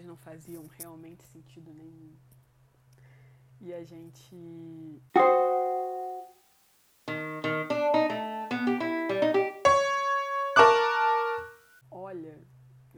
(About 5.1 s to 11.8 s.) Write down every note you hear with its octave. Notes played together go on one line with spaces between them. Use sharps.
F#4 C5 F#5 G5 D#6
D#3
D#3
D4
D#4
A3
B3
G4
E4
G3
D#4
G4
C#5
A#4 A5 C#6 D6 F#6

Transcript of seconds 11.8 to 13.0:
olha, a